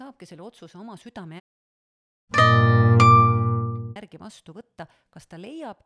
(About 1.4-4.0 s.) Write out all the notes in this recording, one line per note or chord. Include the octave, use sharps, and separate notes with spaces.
G2 A#2 D5 D#5
D6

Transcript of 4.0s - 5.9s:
järgi vastu võtta, kas ta leiab,